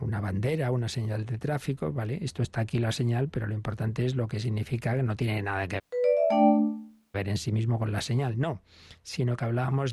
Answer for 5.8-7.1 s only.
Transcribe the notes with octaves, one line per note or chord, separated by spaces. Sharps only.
B4
D5
E5
A3 D4 D5 G5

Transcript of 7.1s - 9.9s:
ver en sí mismo con la señal, no, sino que hablábamos